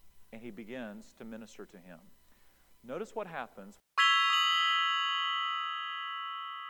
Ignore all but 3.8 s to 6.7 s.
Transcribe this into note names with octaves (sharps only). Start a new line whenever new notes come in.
C#6 E6 G#6 B6 F7 G7
D#6 F#7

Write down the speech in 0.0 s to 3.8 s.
and he begins to minister to him. Notice what happens.